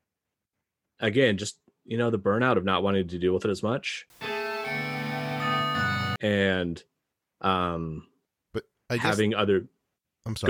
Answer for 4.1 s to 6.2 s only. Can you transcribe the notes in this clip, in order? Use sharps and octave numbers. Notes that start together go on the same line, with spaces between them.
A3 G#4 A5
A2 D3 B3 G5 C#7
C#7
D#6 A6
B1 G2 F#5 A6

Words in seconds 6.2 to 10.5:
and um but I guess having other I'm sorry.